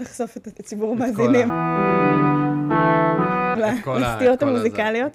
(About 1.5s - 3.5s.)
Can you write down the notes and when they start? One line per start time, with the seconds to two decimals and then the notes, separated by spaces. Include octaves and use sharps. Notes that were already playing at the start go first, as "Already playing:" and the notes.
Already playing: E3 B3
1.76 G3
1.88 F#3
2.00 D3
2.12 D3
2.70 E3 A3
3.18 F#3 B3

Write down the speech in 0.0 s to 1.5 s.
לחשוף את את ציבור את כל המאזינים